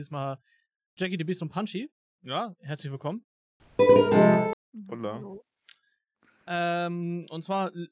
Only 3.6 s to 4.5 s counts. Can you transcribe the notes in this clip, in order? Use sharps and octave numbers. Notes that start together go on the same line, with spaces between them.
B4
B4
A#4
C3 F3 G#3 A4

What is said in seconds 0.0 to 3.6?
diesmal Jackie, the Beast und Punchy. Ja, herzlich willkommen.